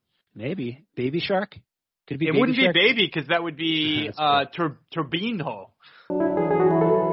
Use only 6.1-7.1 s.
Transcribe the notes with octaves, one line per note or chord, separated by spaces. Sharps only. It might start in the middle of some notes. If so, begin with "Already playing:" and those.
Already playing: F#3 D4
E4
E3 G#4
G#4
F#4
E4
A4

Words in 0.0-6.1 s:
Maybe baby shark. Could be It baby wouldn't shark? be baby because that would be uh tur- turbino.